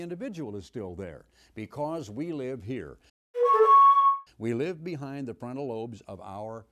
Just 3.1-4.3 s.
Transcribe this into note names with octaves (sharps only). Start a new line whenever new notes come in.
B4
C#6
A4
C#6